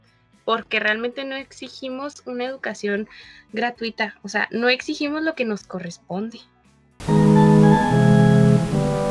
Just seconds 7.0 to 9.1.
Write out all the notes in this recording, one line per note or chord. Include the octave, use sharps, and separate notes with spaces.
D#3 G#3 B3 A#5
A5
G#5
A5
G#5
C3 E3 G#3
D3 G3 B3